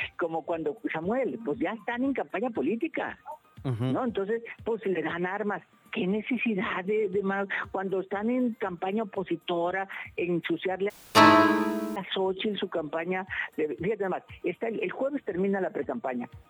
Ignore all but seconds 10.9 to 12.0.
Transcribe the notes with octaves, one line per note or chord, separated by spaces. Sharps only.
G#3 A3 D#4 E4